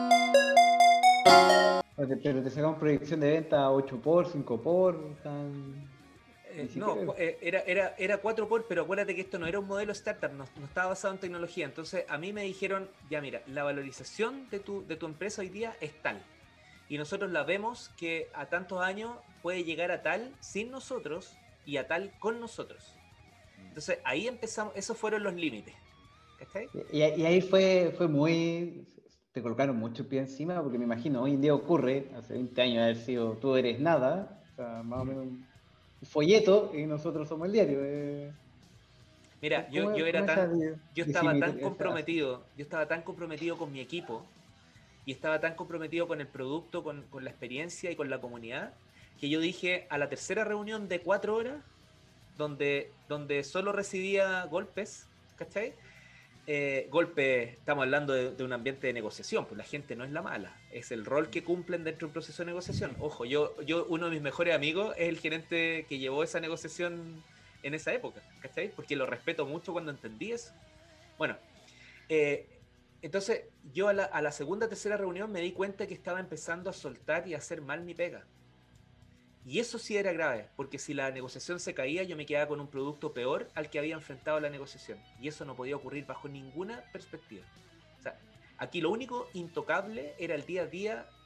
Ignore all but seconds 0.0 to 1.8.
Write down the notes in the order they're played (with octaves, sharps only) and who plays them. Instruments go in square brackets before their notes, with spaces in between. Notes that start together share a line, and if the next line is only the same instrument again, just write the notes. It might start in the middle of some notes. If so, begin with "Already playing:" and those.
Already playing: [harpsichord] B3 F4
[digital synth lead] F5
C#5
F5
F5
F#5
[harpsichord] F#3 C#4 F4 [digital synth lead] F5
[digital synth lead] D#5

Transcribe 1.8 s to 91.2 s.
Pero te sacamos proyección de venta 8 por, 5 por. Eh, no, eh, era, era, era 4 por, pero acuérdate que esto no era un modelo startup, no, estaba basado en tecnología. Entonces a mí me dijeron, ya mira, la valorización de tu, de tu empresa hoy día es tal. Y nosotros la vemos que a tantos años puede llegar a tal sin nosotros y a tal con nosotros. Entonces ahí empezamos, esos fueron los límites. Y, y, ahí fue, fue muy, te colocaron mucho pie encima, porque me imagino, hoy en día ocurre, hace 20 años haber sido tú eres nada, o sea, más o menos un folleto y nosotros somos el diario. Eh. Mira, yo, yo era tan, yo estaba tan comprometido, yo estaba tan comprometido con mi equipo y estaba tan comprometido con el producto, con, con la experiencia y con la comunidad, que yo dije a la tercera reunión de cuatro horas, donde, donde solo recibía golpes, ¿cachai? Eh, golpe, estamos hablando de, un ambiente de negociación, pues la gente no es la mala, es el rol que cumplen dentro de un proceso de negociación. Ojo, yo, yo uno de mis mejores amigos es el gerente que llevó esa negociación en esa época, ¿cachai? Porque lo respeto mucho cuando entendí eso. Bueno, eh, entonces yo a la, a la segunda, tercera reunión me di cuenta que estaba empezando a soltar y a hacer mal mi pega. Y eso sí era grave, porque si la negociación se caía, yo me quedaba con un producto peor al que había enfrentado la negociación. Y eso no podía ocurrir bajo ninguna perspectiva. O sea, aquí lo único intocable era el día a día